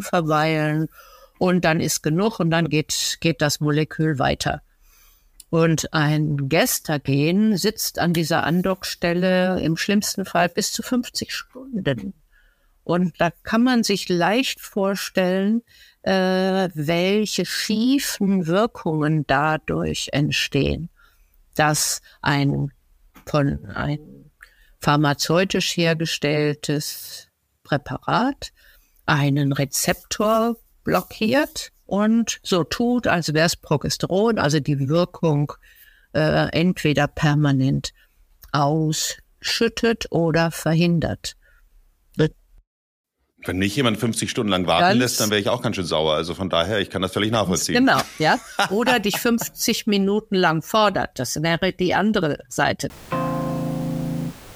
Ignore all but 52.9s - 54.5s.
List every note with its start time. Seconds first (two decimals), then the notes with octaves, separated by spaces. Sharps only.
53.12 E2 C#3 C5